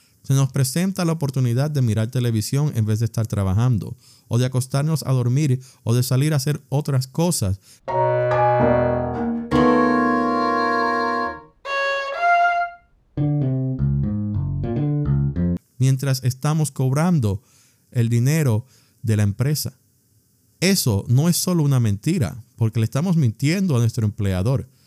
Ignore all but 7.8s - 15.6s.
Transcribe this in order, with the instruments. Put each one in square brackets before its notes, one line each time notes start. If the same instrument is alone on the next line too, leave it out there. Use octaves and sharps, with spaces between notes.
[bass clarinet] B2 [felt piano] C#5 A#5
[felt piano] G#5 D6 G#6
E1 A#4 D5
D#2
[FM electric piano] D#2 B3 [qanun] D#3 A3 [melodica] F4 C#5 [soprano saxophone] A#4
[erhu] C#5
F5
[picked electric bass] D3
C3
C#2
G#2
F#1
A#2
D3
C#2
F2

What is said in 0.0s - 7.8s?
se nos presenta la oportunidad de mirar televisión en vez de estar trabajando, o de acostarnos a dormir, o de salir a hacer otras cosas